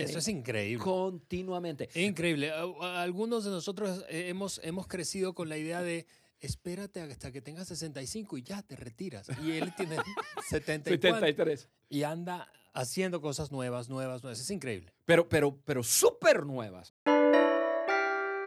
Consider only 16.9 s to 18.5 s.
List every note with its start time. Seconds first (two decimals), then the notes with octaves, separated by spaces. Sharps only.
17.06 D4 B4 D5 B5
17.33 E4 C#5 E5 A#6
17.88 G4 G5 F6 B6